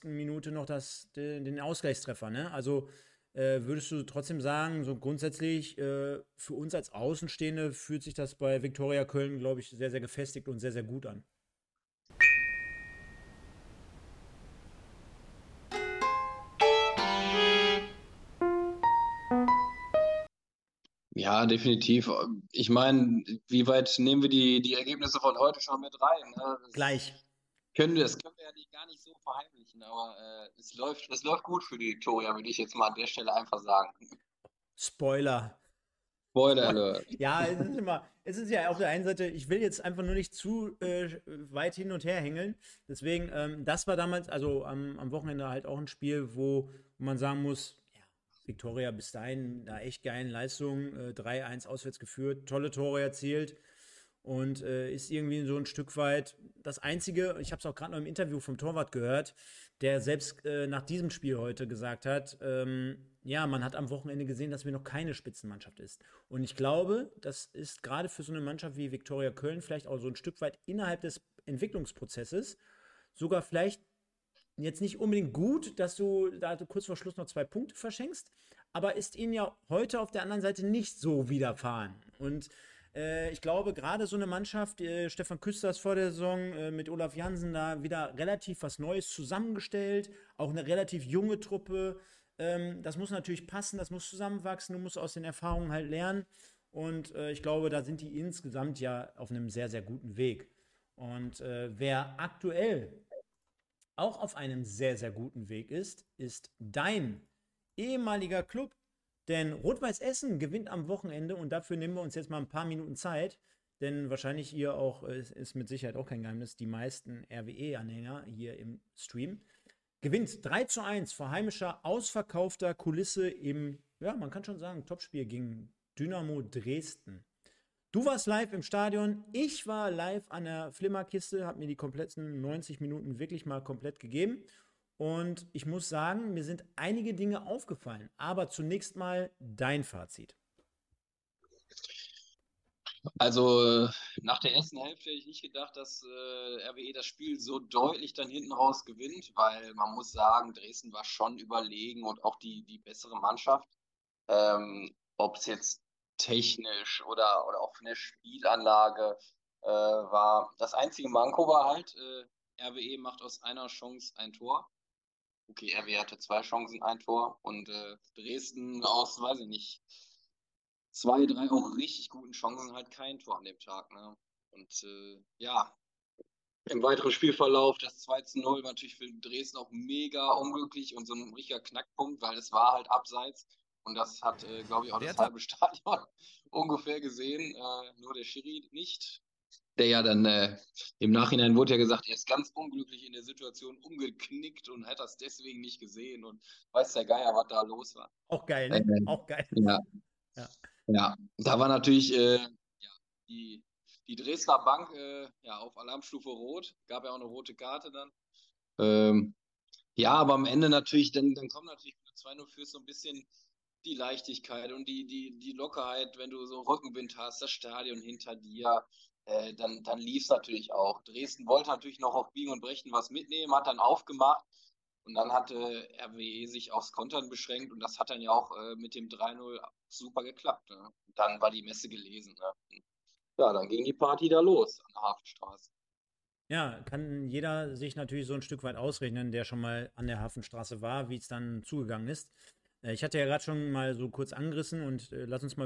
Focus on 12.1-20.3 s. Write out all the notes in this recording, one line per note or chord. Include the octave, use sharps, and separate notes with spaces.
A#6 D7 D#7
F#4 G#4 F#5
C5 G#5
A4 D5 E5 G#5
G3 F4 B4 A#5
G#4
F4
A#5
B3
B5
D#5